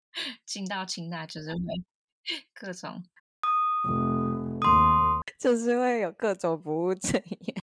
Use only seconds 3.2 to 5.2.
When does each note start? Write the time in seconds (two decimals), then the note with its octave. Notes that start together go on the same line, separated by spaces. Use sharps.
3.43 D#6
3.85 F1
4.62 D#2 C6 D#6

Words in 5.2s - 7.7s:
就是会有各种不务正业。